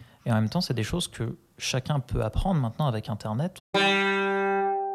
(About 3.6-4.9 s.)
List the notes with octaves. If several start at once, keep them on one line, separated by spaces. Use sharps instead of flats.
G3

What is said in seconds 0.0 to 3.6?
Et en même temps, c'est des choses que chacun peut apprendre maintenant avec Internet.